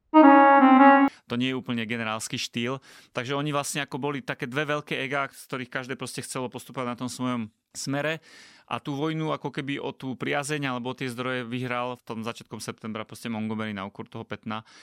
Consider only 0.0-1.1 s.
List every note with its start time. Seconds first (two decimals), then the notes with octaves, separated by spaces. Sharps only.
0.15 D#4
0.23 C#4
0.61 C4
0.79 C#4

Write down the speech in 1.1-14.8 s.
To nie je úplne generálsky štýl. Takže oni vlastne ako boli také dve veľké ega, z ktorých každé proste chcelo postupovať na tom svojom smere. A tú vojnu ako keby o tú priazeň alebo o tie zdroje vyhral v tom začiatkom septembra proste Montgomery na úkur toho Petna.